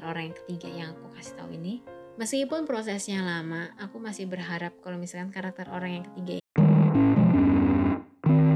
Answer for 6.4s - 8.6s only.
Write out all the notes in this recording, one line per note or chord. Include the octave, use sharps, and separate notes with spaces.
D#3 G3 G#3
A2 C#4
B2 E3 F3 G#3
E2 G2 C#4
D#3 C4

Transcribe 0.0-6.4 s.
orang yang ketiga yang aku kasih tahu ini Meskipun prosesnya lama, aku masih berharap kalau misalkan karakter orang yang ketiga